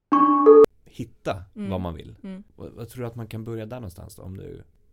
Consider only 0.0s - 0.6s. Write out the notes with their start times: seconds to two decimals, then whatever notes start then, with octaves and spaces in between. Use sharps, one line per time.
0.12 D4 C#6
0.46 A4